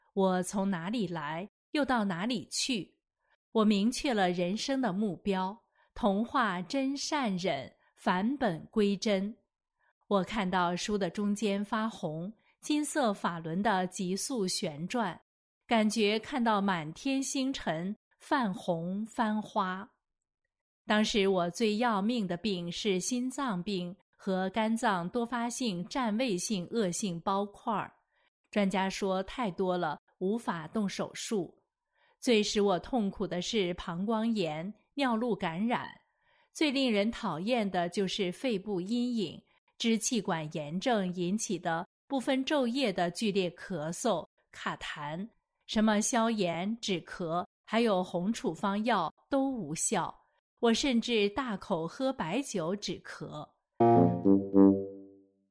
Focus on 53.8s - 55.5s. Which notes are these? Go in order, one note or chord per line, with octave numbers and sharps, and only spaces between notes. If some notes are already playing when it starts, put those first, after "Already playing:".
Already playing: A#2
F2
G2
G2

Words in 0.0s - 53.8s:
我从哪里来，又到哪里去？我明确了人生的目标：童话真善忍，返本归真。我看到书的中间发红，金色法轮的急速旋转，感觉看到满天星辰泛红翻花。当时我最要命的病是心脏病。和肝脏多发性占位性恶性包块儿，专家说太多了，无法动手术。最使我痛苦的是膀胱炎、尿路感染，最令人讨厌的就是肺部阴影、支气管炎症引起的不分昼夜的剧烈咳嗽、卡痰。什么消炎、止咳，还有红处方药都无效。我甚至大口喝白酒止咳。